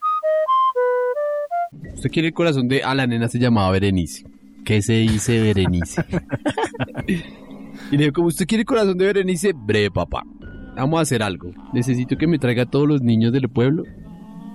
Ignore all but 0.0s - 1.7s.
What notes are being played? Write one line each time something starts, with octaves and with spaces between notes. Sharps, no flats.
D#6
D#5
C6
B4
D5
F5